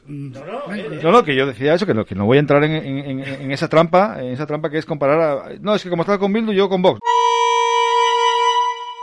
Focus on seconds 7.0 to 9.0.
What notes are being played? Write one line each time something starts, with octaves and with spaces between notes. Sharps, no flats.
A#4 B5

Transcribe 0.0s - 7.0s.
mm, venga. No, no, que yo decía eso, que no, que no voy a entrar en, en- en- en esa trampa, en esa trampa que es comparar a... No, es que como estás con Bildu, yo con Vox.